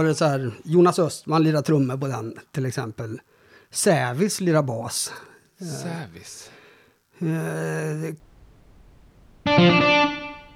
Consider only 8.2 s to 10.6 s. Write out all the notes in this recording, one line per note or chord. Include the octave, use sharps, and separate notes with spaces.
D4
F3
D4
D4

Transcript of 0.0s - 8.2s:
det så här, Jonas Östman lirar trummor på den till exempel. Sävis lirar bas. Service. Eh,